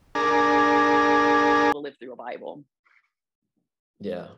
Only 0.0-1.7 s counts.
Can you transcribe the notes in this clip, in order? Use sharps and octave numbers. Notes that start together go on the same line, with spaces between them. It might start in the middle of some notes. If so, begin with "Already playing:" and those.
D4 G#4 A#4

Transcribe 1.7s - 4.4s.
to live through a bible. Yeah.